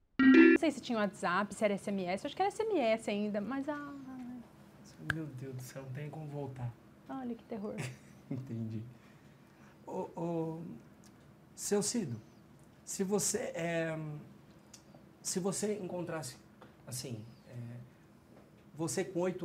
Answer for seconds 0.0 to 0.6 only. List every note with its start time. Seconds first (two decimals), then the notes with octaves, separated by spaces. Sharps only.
0.19 C4
0.34 E4 F#4